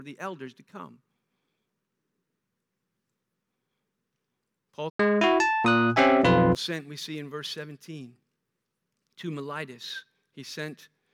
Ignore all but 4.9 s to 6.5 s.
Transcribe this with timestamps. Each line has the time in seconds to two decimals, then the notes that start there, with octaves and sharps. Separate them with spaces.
4.99 G#3
5.21 E4 F#4
5.40 A5
5.64 A#2 D#6 F#6
5.96 C4 C#4 G4 E5 G#5
6.23 B1 F2 F4 B4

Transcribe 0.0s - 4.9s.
the elders to come. Paul